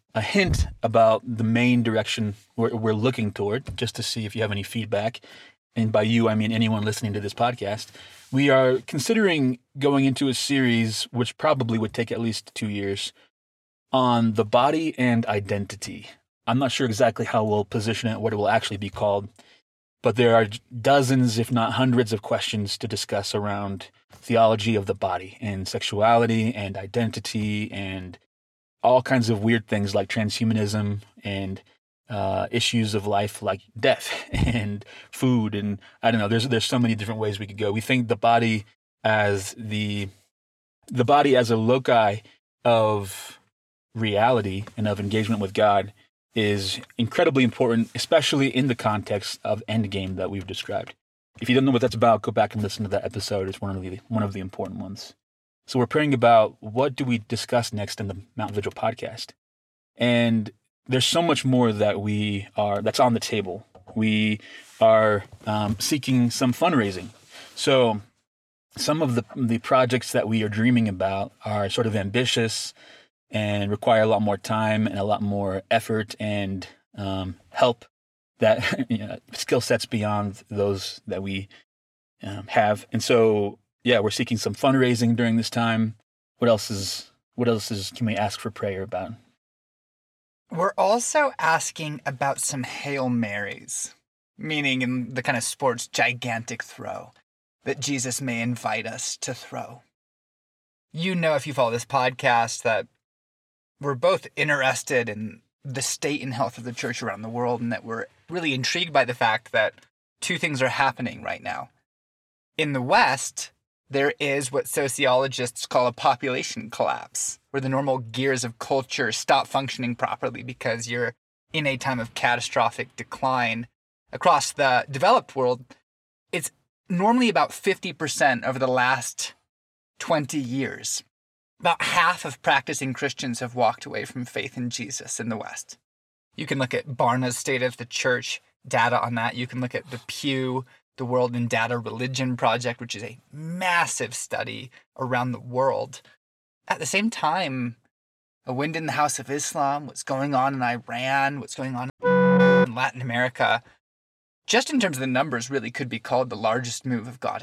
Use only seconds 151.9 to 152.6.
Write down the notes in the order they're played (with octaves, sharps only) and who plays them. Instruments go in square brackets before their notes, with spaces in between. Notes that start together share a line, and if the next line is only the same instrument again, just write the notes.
[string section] C#3 F#3 [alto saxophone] B4
[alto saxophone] B4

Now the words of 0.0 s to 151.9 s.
a hint about the main direction we're, we're looking toward, just to see if you have any feedback. And by you, I mean anyone listening to this podcast. We are considering going into a series, which probably would take at least two years, on the body and identity. I'm not sure exactly how we'll position it, what it will actually be called, but there are dozens, if not hundreds, of questions to discuss around theology of the body and sexuality and identity and all kinds of weird things like transhumanism and uh, issues of life like death and food and I don't know. There's there's so many different ways we could go. We think the body as the the body as a loci of reality and of engagement with God is incredibly important, especially in the context of Endgame that we've described. If you don't know what that's about, go back and listen to that episode. It's one of the one of the important ones. So we're praying about what do we discuss next in the Mount Vigil podcast. And there's so much more that we are that's on the table. We are um, seeking some fundraising. So some of the the projects that we are dreaming about are sort of ambitious and require a lot more time and a lot more effort and um, help that you know, skill sets beyond those that we um, have. And so yeah, we're seeking some fundraising during this time. What else is what else is can we ask for prayer about? We're also asking about some Hail Marys, meaning in the kind of sports gigantic throw that Jesus may invite us to throw. You know, if you follow this podcast, that we're both interested in the state and health of the church around the world, and that we're really intrigued by the fact that two things are happening right now. In the West, there is what sociologists call a population collapse, where the normal gears of culture stop functioning properly because you're in a time of catastrophic decline. Across the developed world, it's normally about 50% over the last 20 years. About half of practicing Christians have walked away from faith in Jesus in the West. You can look at Barna's State of the Church data on that. You can look at the Pew the World in Data Religion Project, which is a massive study around the world. At the same time, a wind in the House of Islam, what's going on in Iran, what's going on